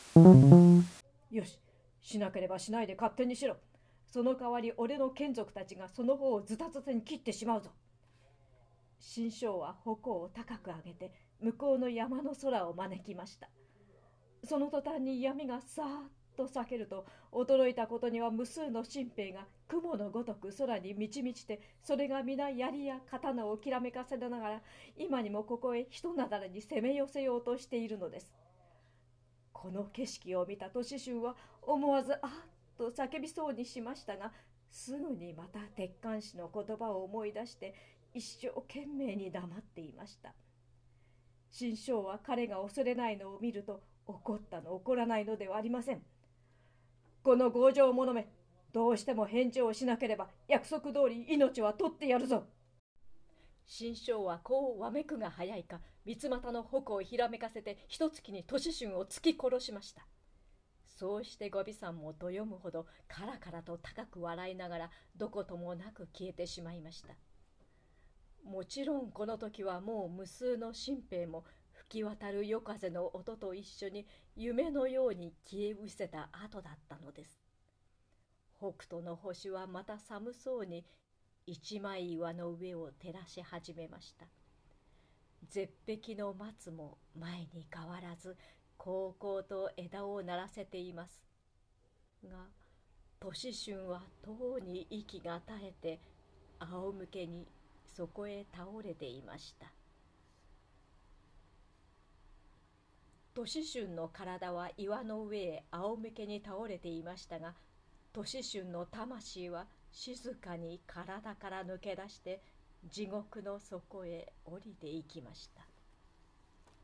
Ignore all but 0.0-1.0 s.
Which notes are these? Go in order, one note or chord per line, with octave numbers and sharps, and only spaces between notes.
E3
F#3
C3
C#3
F3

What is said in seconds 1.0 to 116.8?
よししなければしないで勝手にしろ。その代わり俺の眷属たちがその方をズタズタに切ってしまうぞ。新将は矛を高く上げて向こうの山の空を招きました。その途端に闇がさーっと裂けると驚いたことには無数の新兵が雲のごとく空に満ち満ちてそれが皆槍や刀をきらめかせながら今にもここへ人なだらに攻め寄せようとしているのです。この景色を見た年春は思わず「あっ!」と叫びそうにしましたがすぐにまた鉄管師の言葉を思い出して一生懸命に黙っていました新章は彼が恐れないのを見ると怒ったの怒らないのではありませんこの強情者めどうしても返事をしなければ約束通り命は取ってやるぞ。新章はこうわめくが早いか三股の矛をひらめかせて一月に年春を突き殺しました。そうしてゴビさんもどよむほどカラカラと高く笑いながらどこともなく消えてしまいました。もちろんこの時はもう無数の新兵も吹き渡る夜風の音と一緒に夢のように消え失せた後だったのです。北斗の星はまた寒そうに一枚岩の上を照らし始めました。絶壁の松も前に変わらずこうこうと枝を鳴らせています。が年春はとうに息が絶えて仰向けにそこへ倒れていました。年春の体は岩の上へ仰向けに倒れていましたが年春の魂は静かに体から抜け出して地獄の底へ降りていきました。